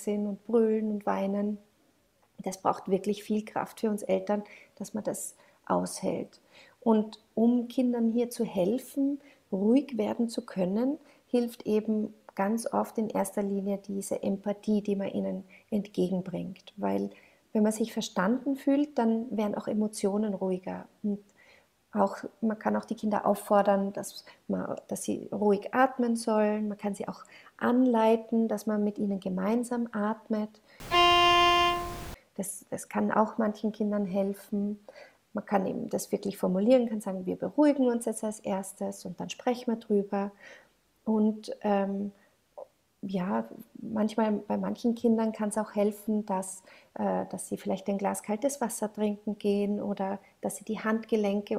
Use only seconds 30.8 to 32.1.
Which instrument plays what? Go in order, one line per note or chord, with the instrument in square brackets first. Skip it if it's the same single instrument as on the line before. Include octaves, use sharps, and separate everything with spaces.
[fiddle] F4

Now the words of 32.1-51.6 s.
Das, das kann auch manchen Kindern helfen. Man kann eben das wirklich formulieren, kann sagen, wir beruhigen uns jetzt als erstes und dann sprechen wir drüber. Und ähm, ja, manchmal bei manchen Kindern kann es auch helfen, dass, äh, dass sie vielleicht ein Glas kaltes Wasser trinken gehen oder dass sie die Handgelenke